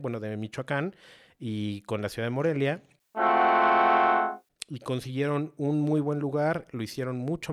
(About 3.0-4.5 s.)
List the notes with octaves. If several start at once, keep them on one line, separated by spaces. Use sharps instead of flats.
G#3 A3 C4 F4 F#4 F#5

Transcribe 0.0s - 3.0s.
bueno, de Michoacán y con la ciudad de Morelia